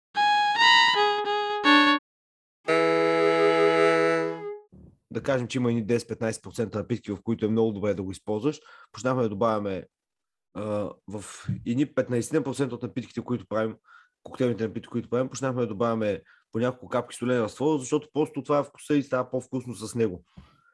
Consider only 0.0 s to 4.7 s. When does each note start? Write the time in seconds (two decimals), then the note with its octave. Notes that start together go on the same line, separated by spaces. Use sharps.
0.16 G#5
0.58 A#5 B5
0.96 G#4
1.26 G#4
1.64 D4 C#5
2.68 E3 G#4